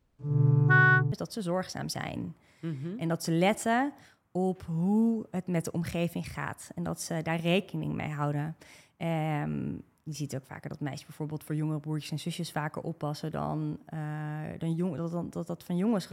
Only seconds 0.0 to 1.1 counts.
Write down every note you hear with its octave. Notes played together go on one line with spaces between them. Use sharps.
B2 D3
F#4